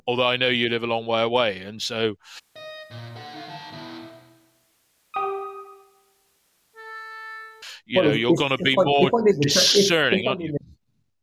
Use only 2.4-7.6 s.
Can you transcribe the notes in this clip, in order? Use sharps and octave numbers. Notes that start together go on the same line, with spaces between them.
D#5
A#2
A4 F#5
D#4 F5
D#3 A5
B2 E4
G4 D#6
A4